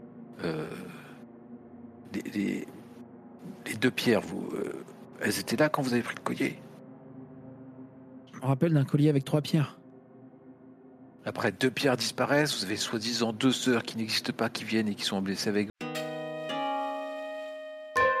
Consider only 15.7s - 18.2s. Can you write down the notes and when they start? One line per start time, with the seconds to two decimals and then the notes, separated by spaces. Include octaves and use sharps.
15.81 D#3 B3
15.95 D#5
16.49 C#4 G#4 D5
17.96 B4 C5 C6 A6 D7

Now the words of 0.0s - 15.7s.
Euh, les, les- les deux pierres, vous, euh, elles étaient là quand vous avez pris le collier. Je me rappelle d'un collier avec trois pierres. Après, deux pierres disparaissent. Vous avez soi-disant deux sœurs qui n'existent pas, qui viennent et qui sont blessées avec